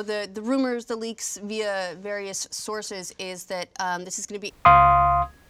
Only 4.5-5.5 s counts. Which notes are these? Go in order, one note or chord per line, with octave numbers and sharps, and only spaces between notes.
C#2 F5 C6 D#6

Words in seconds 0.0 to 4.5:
the the rumors, the leaks via various sources, is that um, this is going to